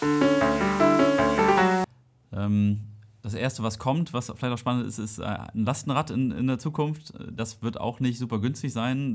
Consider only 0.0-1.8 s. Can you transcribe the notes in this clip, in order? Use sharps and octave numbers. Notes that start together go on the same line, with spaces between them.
D3
C#4
D2
G3
D3 E4
C#4
D2
G3 A4
G4
F#3 F#4